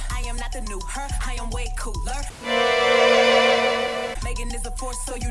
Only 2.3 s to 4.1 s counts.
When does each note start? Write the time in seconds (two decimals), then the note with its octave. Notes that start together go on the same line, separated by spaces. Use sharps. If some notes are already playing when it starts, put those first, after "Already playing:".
2.45 A#3 B4 C5 D5 E5 F#5